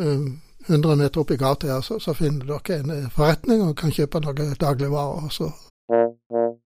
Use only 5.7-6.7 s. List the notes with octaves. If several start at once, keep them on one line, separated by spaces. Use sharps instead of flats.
A#2
A#2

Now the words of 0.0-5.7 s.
100 meter opp i gata her, så, så finner dere en forretning og kan kjøpe noen dagligvarer og så